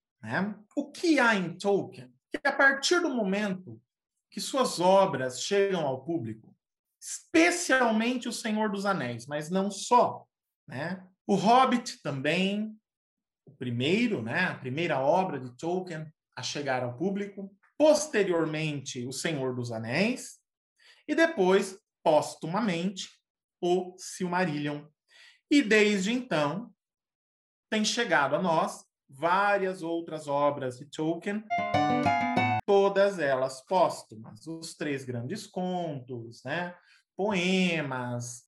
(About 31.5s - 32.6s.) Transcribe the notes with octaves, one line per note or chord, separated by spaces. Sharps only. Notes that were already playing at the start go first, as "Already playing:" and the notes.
Already playing: F5
G#3
D3 D5 F#5
B3
B3 F5 G#5
B3
A2 F#5 A5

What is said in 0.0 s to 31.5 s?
Né? O que há em Tolkien? Que a partir do momento que suas obras chegam ao público, especialmente O Senhor dos Anéis, mas não só, né? O Hobbit também, o primeiro, né, a primeira obra de Tolkien a chegar ao público, posteriormente O Senhor dos Anéis e depois, póstumamente, o Silmarillion. E desde então tem chegado a nós várias outras obras de Tolkien,